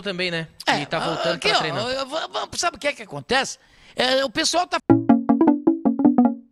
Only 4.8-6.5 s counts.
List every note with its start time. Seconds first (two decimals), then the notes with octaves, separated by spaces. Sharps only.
4.90 A#2 C#4 E4
5.09 A#3 C#4
5.29 A#3 C#4
5.41 E4
5.47 B3 D4
5.67 C#4 E4
5.85 A#3 C#4
5.99 C#4
6.05 B3 D4
6.18 B3
6.25 A#3 C#4